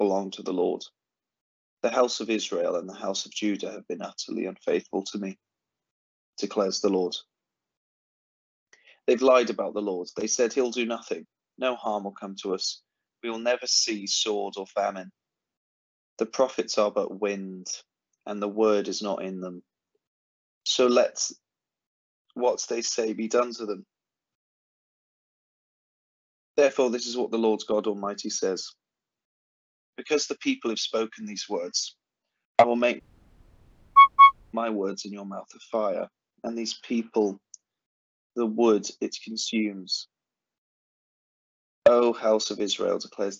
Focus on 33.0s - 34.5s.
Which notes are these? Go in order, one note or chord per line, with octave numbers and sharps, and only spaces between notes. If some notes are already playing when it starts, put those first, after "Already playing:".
C#6
C#6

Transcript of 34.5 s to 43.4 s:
my words in your mouth a fire, and these people the wood it consumes. O house of Israel, declares